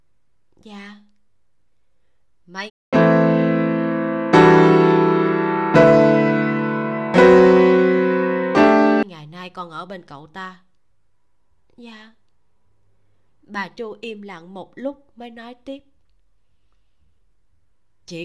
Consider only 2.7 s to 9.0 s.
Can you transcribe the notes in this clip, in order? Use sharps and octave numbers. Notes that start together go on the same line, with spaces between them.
E3 A3 C4
E3 G3 D4 F#4 A4
D3 A3 E4 B4
F#3 C4 F#4 B4
A3 D4 G4